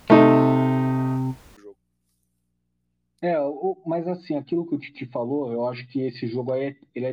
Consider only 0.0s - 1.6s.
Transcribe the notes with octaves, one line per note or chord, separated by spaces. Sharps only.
C3 A3 D#4